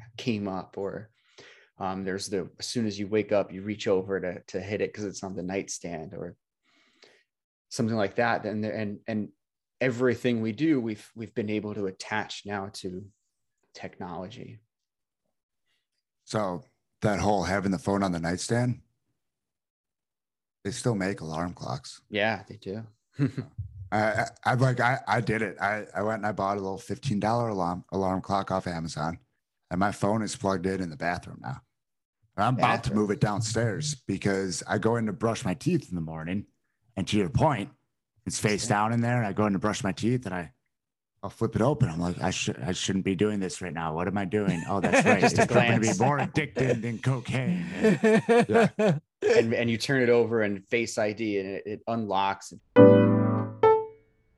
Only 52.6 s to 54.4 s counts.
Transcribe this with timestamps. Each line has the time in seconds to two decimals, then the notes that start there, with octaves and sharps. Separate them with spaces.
52.76 A2 G3 B3 D4 B4
53.63 A4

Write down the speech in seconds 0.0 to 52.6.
came up or um, there's the as soon as you wake up you reach over to to hit it because it's on the nightstand or something like that. And and and everything we do we've we've been able to attach now to technology so that whole having the phone on the nightstand they still make alarm clocks yeah they do I, I like I, I did it. I, I went and I bought a little fifteen dollar alarm alarm clock off Amazon, and my phone is plugged in in the bathroom now. And I'm about to move it downstairs because I go in to brush my teeth in the morning, and to your point, it's face down in there. And I go in to brush my teeth, and I I'll flip it open. I'm like, I should I shouldn't be doing this right now. What am I doing? Oh, that's right. Just it's going to be more addicted than cocaine. yeah and, and you turn it over and face ID and it, it unlocks and